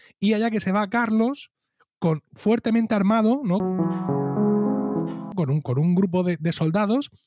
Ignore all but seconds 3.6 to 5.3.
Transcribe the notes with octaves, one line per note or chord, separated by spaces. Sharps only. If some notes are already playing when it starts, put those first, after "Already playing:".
Already playing: F#3
E3
C#3
G#3
C4
E3